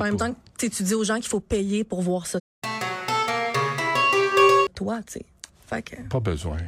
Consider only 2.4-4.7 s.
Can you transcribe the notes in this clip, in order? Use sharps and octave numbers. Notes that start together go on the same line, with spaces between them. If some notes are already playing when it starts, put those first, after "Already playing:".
A3
F#3
A4
A#3
C#3
E4
C#5
G4
C#5
C#5